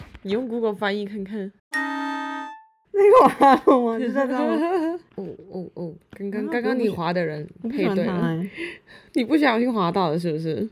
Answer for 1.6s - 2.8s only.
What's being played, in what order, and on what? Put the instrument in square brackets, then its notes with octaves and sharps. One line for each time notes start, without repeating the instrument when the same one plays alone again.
[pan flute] C#4 [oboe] D#4 [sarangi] A5 [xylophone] A#6